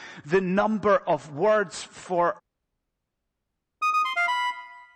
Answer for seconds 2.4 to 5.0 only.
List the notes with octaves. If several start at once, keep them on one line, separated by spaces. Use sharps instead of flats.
D#6
D#6
C6
F5
B5